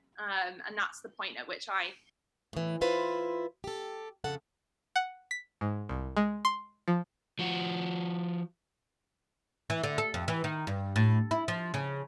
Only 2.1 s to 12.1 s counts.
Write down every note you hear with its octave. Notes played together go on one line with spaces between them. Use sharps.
A2 E3
E4 F4 B4 C5
G4 A4
F2 C#3 A4 F#5
F#5
B6
G#2
C2
G#3
C6
F3
F3 F#4
E3
D3
A4
F2
E3
D#3
G2
A2
E4
F3
C#3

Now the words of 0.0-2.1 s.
Um, and that's the point at which I,